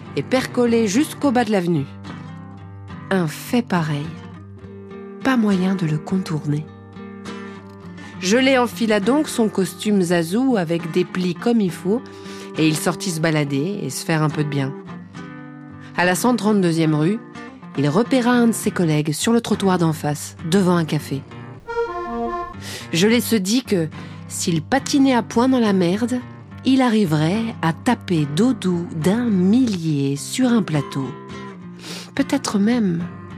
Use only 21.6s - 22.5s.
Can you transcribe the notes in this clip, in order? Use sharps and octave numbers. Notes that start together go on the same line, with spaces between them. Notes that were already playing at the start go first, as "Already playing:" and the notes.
A#4
F4
A#3
F4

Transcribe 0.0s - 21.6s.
et percolait jusqu'au bas de l'avenue. Un fait pareil. Pas moyen de le contourner. Gelé enfila donc son costume zazou avec des plis comme il faut et il sortit se balader et se faire un peu de bien. À la 132e rue, il repéra un de ses collègues sur le trottoir d'en face, devant un café.